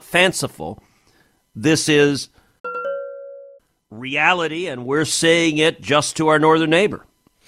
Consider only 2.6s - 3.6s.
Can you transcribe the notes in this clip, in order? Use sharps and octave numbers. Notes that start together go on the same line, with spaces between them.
B4
B4
C#5